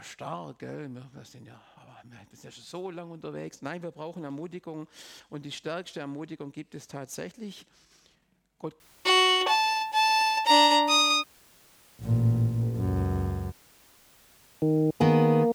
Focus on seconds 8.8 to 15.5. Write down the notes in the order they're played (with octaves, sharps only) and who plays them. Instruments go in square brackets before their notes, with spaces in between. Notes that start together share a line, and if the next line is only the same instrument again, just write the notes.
[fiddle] F#4
A5
A5
D4 A#5
D#6
[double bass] A1 A#2
C#2 F#2
[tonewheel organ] D#3
[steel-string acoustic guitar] D#3 B3 G#4 [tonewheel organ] A#3